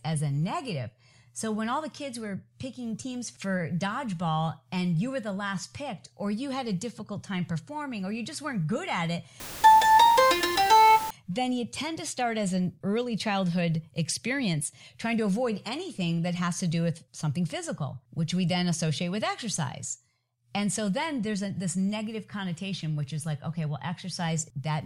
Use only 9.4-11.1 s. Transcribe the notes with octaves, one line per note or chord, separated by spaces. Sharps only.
A5
A5
A#5
C5
F4
F4
G4
A4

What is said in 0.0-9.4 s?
as a negative. So when all the kids were picking teams for dodgeball and you were the last picked or you had a difficult time performing or you just weren't good at it,